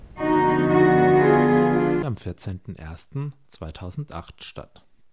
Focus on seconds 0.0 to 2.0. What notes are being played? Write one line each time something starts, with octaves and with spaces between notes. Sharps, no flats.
D3 F3 B3 D#4 F#4
D#4 F#4
F4 G#4
D4 F4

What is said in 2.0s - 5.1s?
am 14.01.2008 statt.